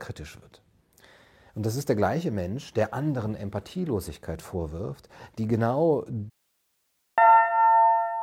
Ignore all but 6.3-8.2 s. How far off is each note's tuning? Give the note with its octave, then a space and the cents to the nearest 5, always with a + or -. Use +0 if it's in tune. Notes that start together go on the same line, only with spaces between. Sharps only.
F5 -40 A5 +45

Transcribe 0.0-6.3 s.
kritisch wird. Und das ist der gleiche Mensch, der anderen Empathielosigkeit vorwirft, die genau